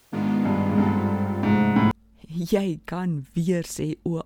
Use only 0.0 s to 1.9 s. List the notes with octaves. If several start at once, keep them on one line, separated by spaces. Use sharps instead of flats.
G#2 D#3 G#3 B3 D4 F4
G2
G#2
G2 G3 C4 F4 A4
G#2 C3 F3 A3
A2